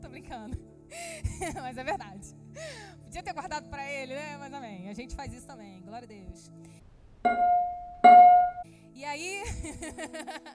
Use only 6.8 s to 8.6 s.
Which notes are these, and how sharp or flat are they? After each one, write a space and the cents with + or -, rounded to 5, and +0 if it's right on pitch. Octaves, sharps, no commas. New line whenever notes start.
F5 +30
F5 +45